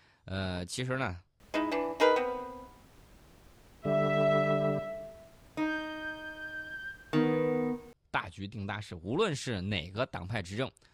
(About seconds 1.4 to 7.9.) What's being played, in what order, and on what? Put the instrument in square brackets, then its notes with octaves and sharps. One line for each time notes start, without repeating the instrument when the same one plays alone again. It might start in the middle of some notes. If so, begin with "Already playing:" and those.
[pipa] G#3 D#4 E4
E3 D4
D#4 G#4 A#4 B4
B3 C4
[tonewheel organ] D3 G3 [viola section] E5
[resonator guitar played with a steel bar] D#4 [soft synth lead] G6
[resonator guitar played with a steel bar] D#3 [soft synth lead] B3